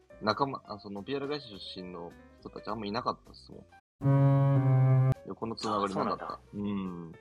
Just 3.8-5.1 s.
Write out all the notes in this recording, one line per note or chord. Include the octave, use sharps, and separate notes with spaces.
C#3
C3